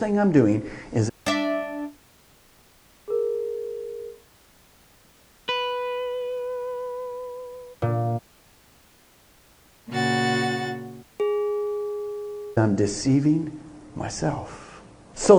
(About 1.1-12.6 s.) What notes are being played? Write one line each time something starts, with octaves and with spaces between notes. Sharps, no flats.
D4 E5
G#4 A#4
B4
A#2
A#2 C#3 F#4 F#5 A6
G#4